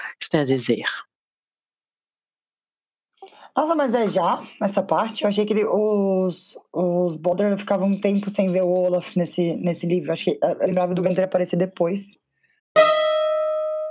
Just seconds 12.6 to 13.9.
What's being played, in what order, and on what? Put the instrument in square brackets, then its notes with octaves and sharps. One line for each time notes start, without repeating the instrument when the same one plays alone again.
[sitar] D#5 E5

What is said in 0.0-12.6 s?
O que você tem a dizer? Nossa, mas é já essa parte? Eu achei que ele- os, os Boulder ficavam um tempo sem ver o Olaf nesse, nesse livro. Acho que eu lembrava do Gunter aparecer depois.